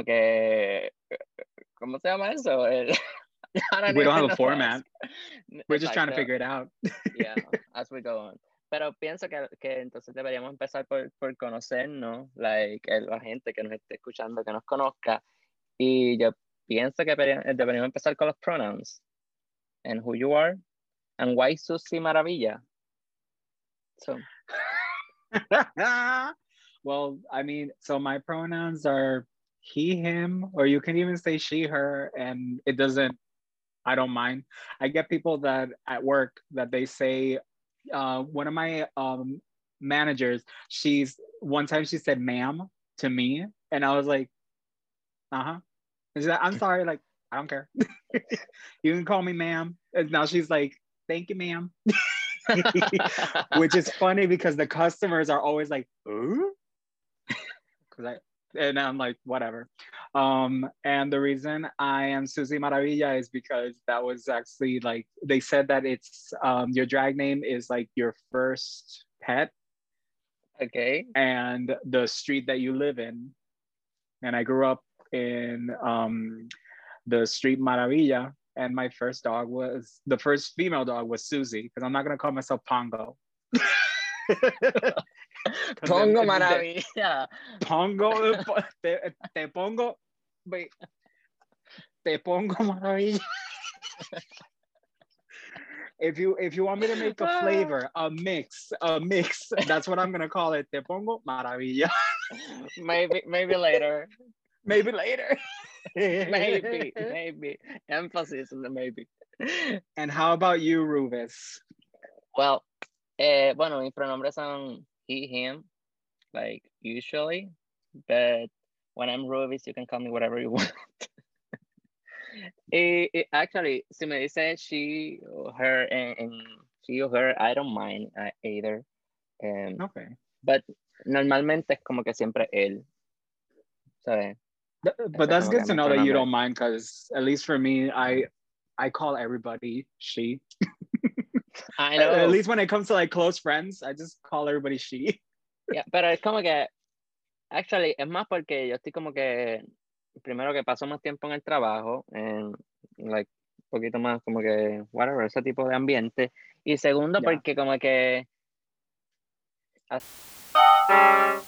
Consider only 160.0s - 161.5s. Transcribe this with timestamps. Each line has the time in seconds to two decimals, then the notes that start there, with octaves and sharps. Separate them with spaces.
160.56 D#5 F#5 G5 A5 E6
160.89 G3 G#3 C#4